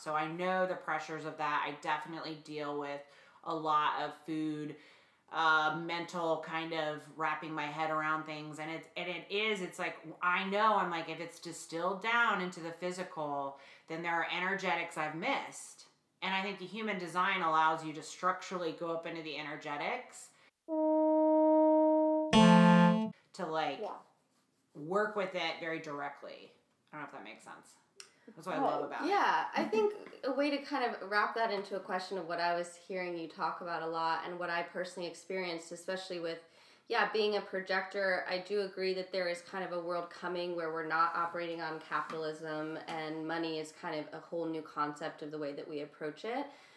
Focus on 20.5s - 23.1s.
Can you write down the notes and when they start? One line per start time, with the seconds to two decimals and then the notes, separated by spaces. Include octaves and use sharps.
20.70 D#4
22.33 F3 A3